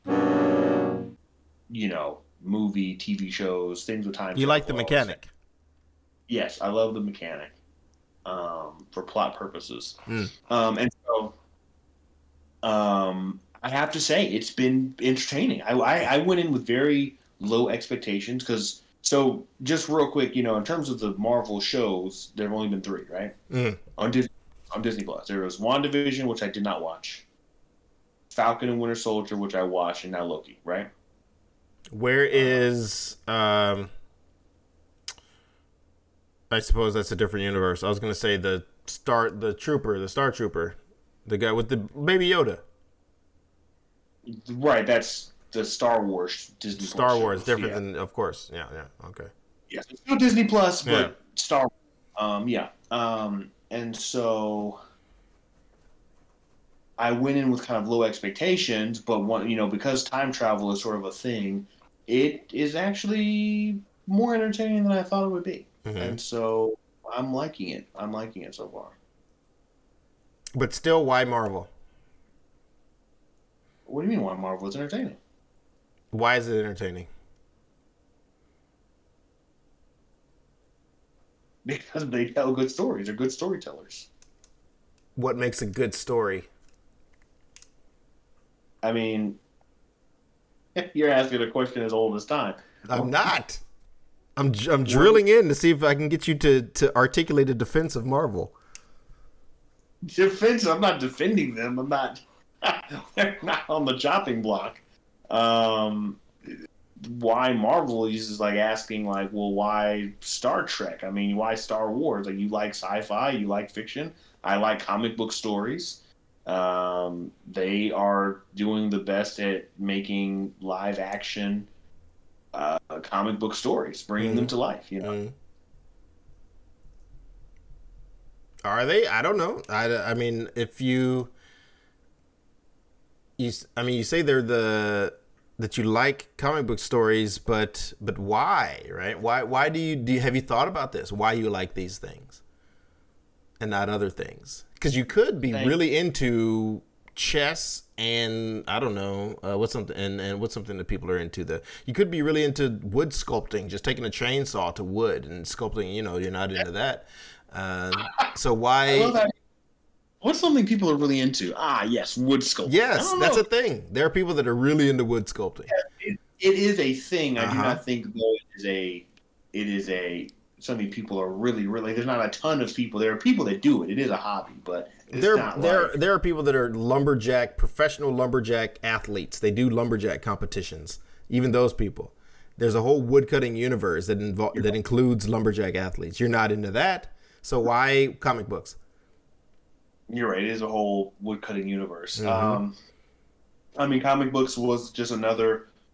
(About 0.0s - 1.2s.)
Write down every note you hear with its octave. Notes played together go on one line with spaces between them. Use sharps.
G2 B2 F#3 A#3 C#4 D4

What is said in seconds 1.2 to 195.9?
you know, movie, TV shows, things with time. You like the mechanic. Yes, I love the mechanic um, for plot purposes. Hmm. Um, and so um, I have to say, it's been entertaining. I, I, I went in with very low expectations because, so just real quick, you know, in terms of the Marvel shows, there have only been three, right? Mm. On, Dis- on Disney Plus. There was WandaVision, which I did not watch, Falcon and Winter Soldier, which I watched, and now Loki, right? Where is um I suppose that's a different universe. I was gonna say the star the trooper, the star trooper. The guy with the baby Yoda. Right, that's the Star Wars Disney Star Plus Wars, shows, different yeah. than of course. Yeah, yeah. Okay. Yes, it's still Disney Plus, but Yeah. Star. Um, yeah. Um, and so I went in with kind of low expectations, but one, you know, because time travel is sort of a thing, it is actually more entertaining than I thought it would be, Mhm. and so I'm liking it. I'm liking it so far. But still why Marvel? What do you mean? Why Marvel is entertaining? Why is it entertaining? Because they tell good stories. They're good storytellers. What makes a good story? I mean, you're asking a question as old as time. I'm not. I'm I'm drilling in to see if I can get you to to articulate a defense of Marvel. defense. I'm not defending them. I'm not. they're not on the chopping block. Um, why Marvel is just like asking like, well, why Star Trek? I mean, why Star Wars? Like, you like sci-fi, you like fiction. I like comic book stories. Um, they are doing the best at making live action uh, comic book stories, bringing them to life. You know. Mm. Are they? I don't know. I, I mean, if you, you, I mean, you say they're the that you like comic book stories, but but why? Right? Why? Why do you do? You, have you thought about this? Why you like these things and not other things? Because you could be Thank- really into chess and I don't know uh, what's something and, and what's something that people are into. The you could be really into wood sculpting, just taking a chainsaw to wood and sculpting. You know, you're not into that. Um, so why? What's something people are really into? Ah, yes, wood sculpting. Yes, that's a thing. There are people that are really into wood sculpting. it, it is a thing. I do Uh-huh. not think though it is a it is a something people are really really. There's not a ton of people. There are people that do it. It is a hobby, but it's there, not there, there are people that are lumberjack, professional lumberjack athletes. They do lumberjack competitions. Even those people. There's a whole woodcutting universe that invo- that includes lumberjack athletes. You're not into that, so why comic books? You're right. It is a whole woodcutting universe. Mhm. Um, I mean, comic books was just another